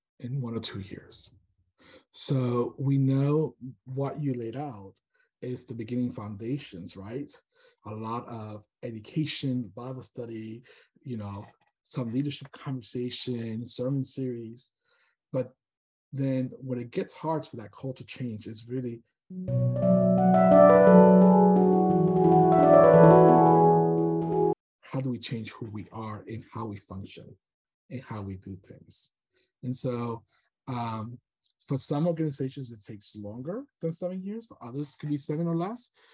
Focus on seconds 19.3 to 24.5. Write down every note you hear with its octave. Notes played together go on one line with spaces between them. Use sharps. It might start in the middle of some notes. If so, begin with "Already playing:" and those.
Already playing: F#3
B2 C#5
D5
F#3 E5
F#3 F#5
E5
D4 D5
B4
F#3 A4
F#3 G#4
D4 F#4
E4
E3 F#4
G#4
F#4
E3 E4
F#4
E5
D4 D5
C#5
B4
E3 A4
E4
F#4
B3 G#4
G#4
E3
E4
G#4
E4 F#4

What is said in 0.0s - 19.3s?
in one or two years. So we know what you laid out is the beginning foundations, right? A lot of education, Bible study, you know, some leadership conversation, sermon series. But then when it gets hard for that culture change, is really